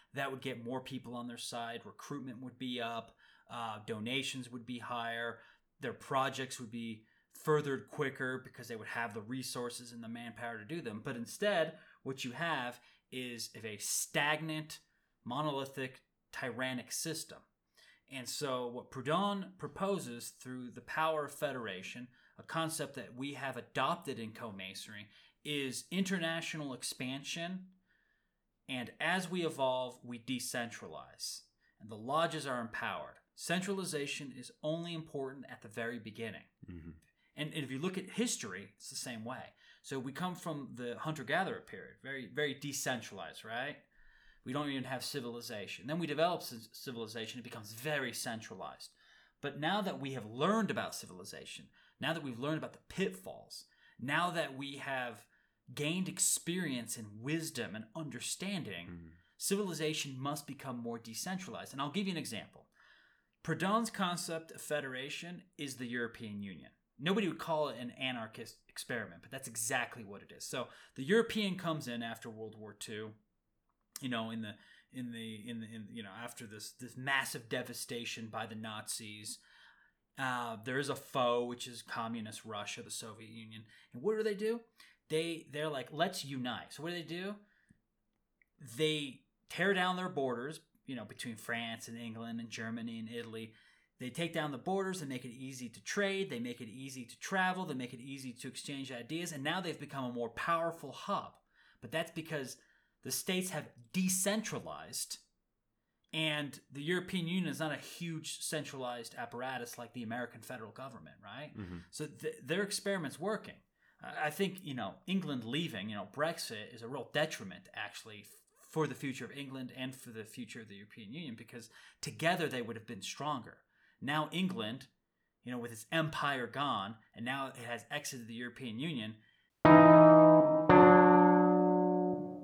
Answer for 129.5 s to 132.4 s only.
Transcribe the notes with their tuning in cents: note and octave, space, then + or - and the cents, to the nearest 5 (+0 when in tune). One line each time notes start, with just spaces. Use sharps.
E3 +0 D#4 +0
F#3 -35 D4 +0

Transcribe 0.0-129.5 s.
That would get more people on their side. Recruitment would be up. Uh, donations would be higher. Their projects would be furthered quicker because they would have the resources and the manpower to do them. But instead, what you have is a stagnant, monolithic, tyrannic system and so, what Proudhon proposes through the power of federation, a concept that we have adopted in co-masonry, is international expansion. And as we evolve, we decentralize, and the lodges are empowered. Centralization is only important at the very beginning. Mm-hmm. And if you look at history, it's the same way. So we come from the hunter gatherer period, very, very decentralized, right? We don't even have civilization. Then we develop civilization, it becomes very centralized. But now that we have learned about civilization, now that we've learned about the pitfalls, now that we have gained experience and wisdom and understanding, mm-hmm. civilization must become more decentralized. And I'll give you an example. Proudhon's concept of federation is the European Union. Nobody would call it an anarchist experiment, but that's exactly what it is. So the European comes in after World War II you know, in the in the in the in, you know after this this massive devastation by the Nazis. Uh, there is a foe, which is communist Russia, the Soviet Union, and what do they do? They they're like, let's unite. So what do they do? They tear down their borders, you know, between France and England and Germany and Italy. They take down the borders and make it easy to trade. They make it easy to travel. They make it easy to exchange ideas. And now they've become a more powerful hub. But that's because the states have decentralized and the European Union is not a huge centralized apparatus like the American federal government, right? Mm-hmm. So th- their experiment's working. I think you know England leaving, you know Brexit is a real detriment actually for the future of England and for the future of the European Union because together they would have been stronger. Now England, you know, with its empire gone and now it has exited the European Union,